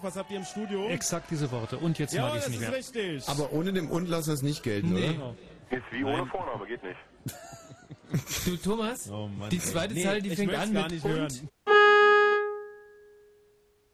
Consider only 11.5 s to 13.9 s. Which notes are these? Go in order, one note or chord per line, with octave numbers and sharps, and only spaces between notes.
G#4